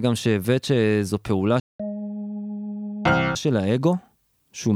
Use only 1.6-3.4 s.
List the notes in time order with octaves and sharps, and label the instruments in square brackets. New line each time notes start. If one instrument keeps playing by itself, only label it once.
[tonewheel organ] G#3
[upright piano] C2 F6 [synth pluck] E3 C5 G5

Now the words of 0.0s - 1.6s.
גם שהבאת שזו פעולה